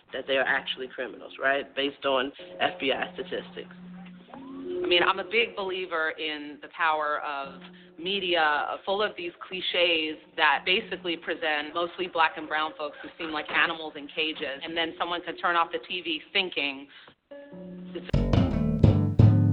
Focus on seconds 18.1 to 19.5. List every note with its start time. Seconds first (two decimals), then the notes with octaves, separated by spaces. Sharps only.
18.13 F#1
18.36 A1 F2 C4
18.51 D#1 A3
18.83 G2 D3 E3 A3
19.19 G#2 D3 F3 B3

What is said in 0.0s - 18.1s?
that they are actually criminals, right? Based on FBI statistics. I mean, I'm a big believer in the power of media full of these cliches that basically present mostly black and brown folks who seem like animals in cages. And then someone can turn off the TV thinking it's